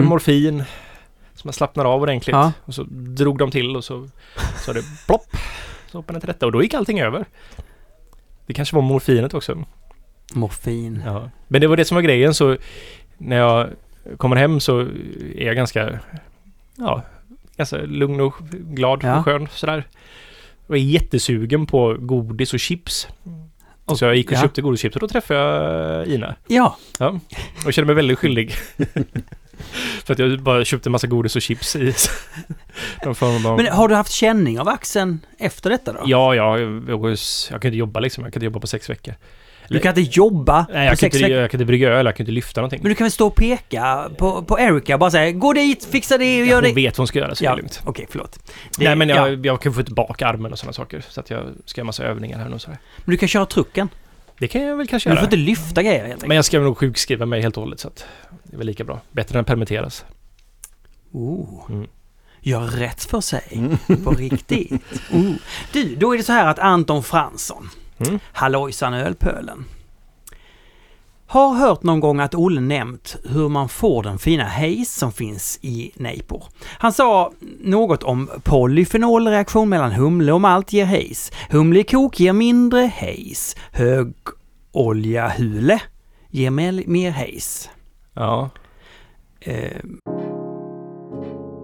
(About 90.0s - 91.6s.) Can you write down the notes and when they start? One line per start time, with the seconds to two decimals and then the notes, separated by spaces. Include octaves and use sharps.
90.06 C#3 F3 G#3 D#4
91.10 F2 C#3 F3 G#3 C#4